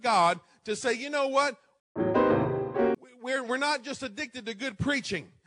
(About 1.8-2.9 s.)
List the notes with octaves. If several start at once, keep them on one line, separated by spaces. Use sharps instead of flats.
E2 A2 F#3
A#3 C4 D#4 G4 B4 C5
D#2 A2 C3
G4
A#3 C#4 F#4 G4 C#5